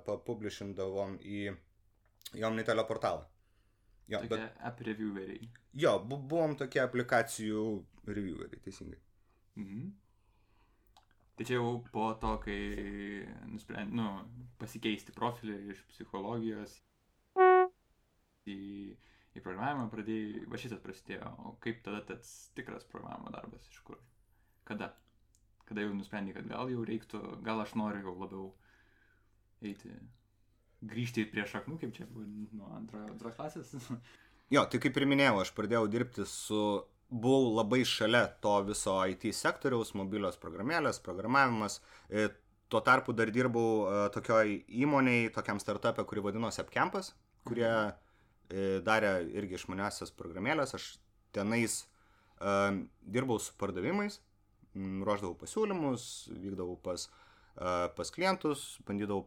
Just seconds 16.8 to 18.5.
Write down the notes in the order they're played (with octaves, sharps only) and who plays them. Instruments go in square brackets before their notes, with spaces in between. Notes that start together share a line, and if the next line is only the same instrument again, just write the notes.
[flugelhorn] F#4